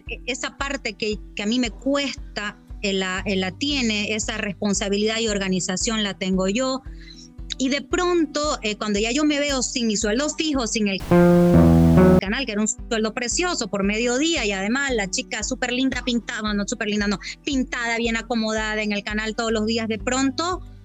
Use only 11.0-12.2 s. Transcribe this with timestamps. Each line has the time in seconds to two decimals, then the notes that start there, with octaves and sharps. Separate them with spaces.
11.11 F3
11.54 E2
11.97 F#3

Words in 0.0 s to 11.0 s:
esa parte que, a mí me cuesta, él la, la tiene, esa responsabilidad y organización la tengo yo. Y de pronto, eh, cuando ya yo me veo sin mi sueldo fijo, sin el